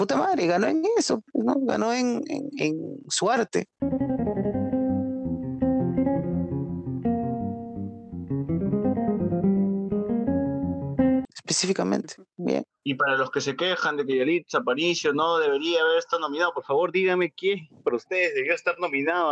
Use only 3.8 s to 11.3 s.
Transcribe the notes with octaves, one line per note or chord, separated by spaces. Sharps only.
E2 C#4
C4
C3 C#4
C4
E2 A#3
G#3
C3 G3
G#3
G2 C4
C4
G2
E2
C3
E2 C4
C3 F3
F2 C4
C#4
C#3 E3
F3
F2
C#3
F2
C3
F2 A#3
C3
G2
G2
F2
C#3
F2 E3
G3
C#3
G#3
G2 C4
A#3
G#3
G2 F3
F3
G3
G2
G2 G#3
A#3
F2 C#4
C#3
F2
C#3
E2 C4